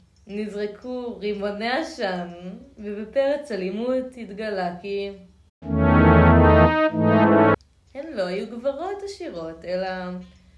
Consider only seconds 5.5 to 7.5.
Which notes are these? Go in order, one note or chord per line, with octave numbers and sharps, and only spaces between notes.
E2 D#3 A3 C#4
D#4
G#2 E3 A3 D#4
C#4